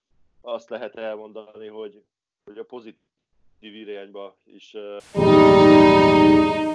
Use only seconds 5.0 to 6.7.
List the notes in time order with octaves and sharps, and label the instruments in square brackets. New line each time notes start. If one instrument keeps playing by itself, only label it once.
[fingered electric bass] A#1 E2 G#2 [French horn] G3 [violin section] D#4 [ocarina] G#4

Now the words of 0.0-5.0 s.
azt lehet elmondani, hogy, hogy a pozitív irányba is